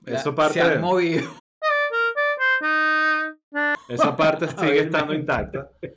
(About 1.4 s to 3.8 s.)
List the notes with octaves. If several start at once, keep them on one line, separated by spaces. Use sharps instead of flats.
D#5
D5
A#4
D5
C5
D#4
D4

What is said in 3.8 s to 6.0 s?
esa parte sigue estando intacta.